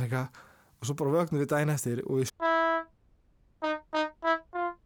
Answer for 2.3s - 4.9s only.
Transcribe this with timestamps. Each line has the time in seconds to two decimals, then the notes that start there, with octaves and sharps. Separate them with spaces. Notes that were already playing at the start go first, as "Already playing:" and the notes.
2.42 E4
3.63 D#4
3.93 D#4
4.24 E4
4.53 F4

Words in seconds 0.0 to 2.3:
eitthvað og svo bara vögnum við daginn eftir og við